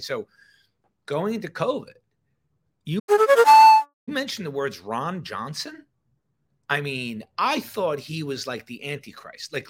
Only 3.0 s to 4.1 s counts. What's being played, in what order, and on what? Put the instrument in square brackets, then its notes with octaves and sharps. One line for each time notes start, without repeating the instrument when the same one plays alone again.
[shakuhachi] G#4
A4
C#5
A#4
A5